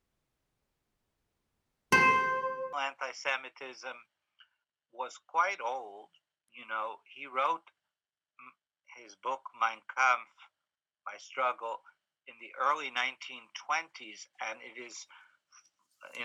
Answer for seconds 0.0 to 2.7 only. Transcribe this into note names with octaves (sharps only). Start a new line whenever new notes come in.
C5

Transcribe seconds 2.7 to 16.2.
anti Semitism was quite old. You know, he wrote his book, Mein Kampf, My Struggle, in the early 1920s, and it is, in